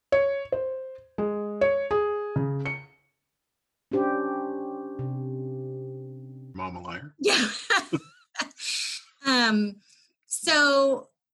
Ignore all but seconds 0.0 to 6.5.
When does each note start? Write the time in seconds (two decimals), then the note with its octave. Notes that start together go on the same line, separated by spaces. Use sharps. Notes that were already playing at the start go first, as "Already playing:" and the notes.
0.12 C#5
0.52 C5
1.18 G#3
1.61 C#5
1.91 G#4
2.36 C#3
2.66 C#7
3.92 C#4 D4 G4 C5
4.99 C3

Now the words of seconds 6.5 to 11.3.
mom a liar. yeah um so